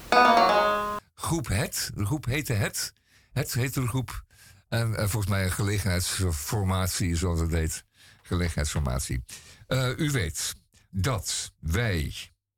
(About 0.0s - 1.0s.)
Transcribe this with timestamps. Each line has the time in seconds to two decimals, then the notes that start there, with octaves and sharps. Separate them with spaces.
0.12 B3
0.25 A#3
0.37 F#3
0.49 G#3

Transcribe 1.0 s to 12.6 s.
Groep Het. De groep heette Het. Het heette de groep. En volgens mij een gelegenheidsformatie, zoals het heet gelegenheidsformatie. Uh, u weet dat wij